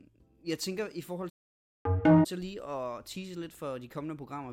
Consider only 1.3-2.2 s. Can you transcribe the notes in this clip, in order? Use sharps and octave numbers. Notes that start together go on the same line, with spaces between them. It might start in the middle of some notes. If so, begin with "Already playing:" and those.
F#2
E3 D#4